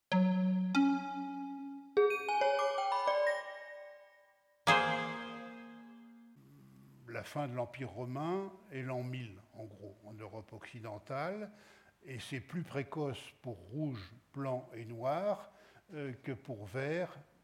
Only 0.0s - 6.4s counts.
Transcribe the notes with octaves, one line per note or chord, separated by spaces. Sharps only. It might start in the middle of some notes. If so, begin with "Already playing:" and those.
F#3
C#4
G#4
D#7
G#5
C#5
D6
G5
B5
D5
A#6
A#3 G#4 C5